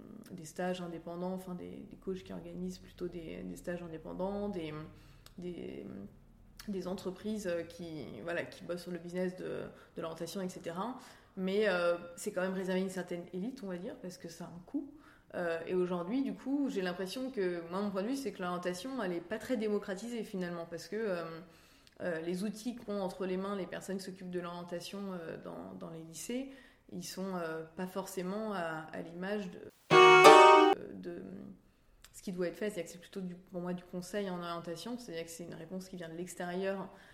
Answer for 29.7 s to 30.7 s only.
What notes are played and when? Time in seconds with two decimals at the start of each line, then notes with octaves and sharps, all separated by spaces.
29.91 D#3 A#3 F#4
30.24 D#4 G4 A4 D5 D#6